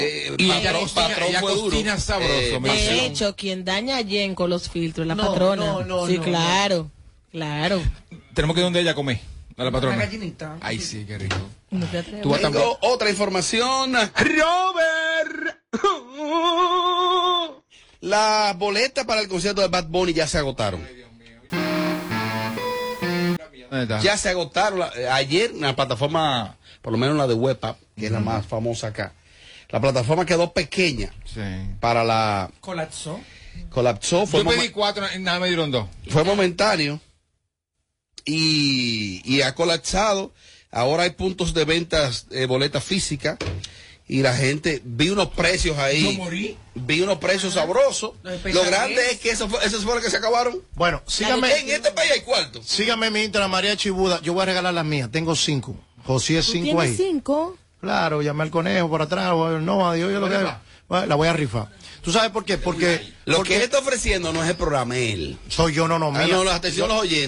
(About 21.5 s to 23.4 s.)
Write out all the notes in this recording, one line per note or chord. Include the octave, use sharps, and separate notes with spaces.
F3 D#4
A2
B4
F3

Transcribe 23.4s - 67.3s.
Ya se agotaron. Eh, Ayer, en la plataforma, por lo menos la de WebApp, que es la más famosa acá, la plataforma quedó pequeña Sí. para la. Colapsó. Colapsó, fue, Yo pedí cuatro, nada me dieron dos. fue momentáneo y, y ha colapsado. Ahora hay puntos de ventas, eh, boletas físicas. Y la gente, vi unos precios ahí. Yo morí. Vi unos precios sabrosos. Lo grande es que eso fue, esos fueron los que se acabaron. Bueno, sígame, En este país hay cuartos. sígame mi Instagram, María Chibuda. Yo voy a regalar las mías. Tengo cinco. José es ¿Tú cinco tienes ahí. cinco? Claro, llamé al conejo por atrás. No, adiós, yo lo que bueno, La voy a rifar. ¿Tú sabes por qué? Porque, Lo porque que él está ofreciendo no es el programa, él. soy yo, no, no, Ah, mía. no, la atención yo, los oyentes.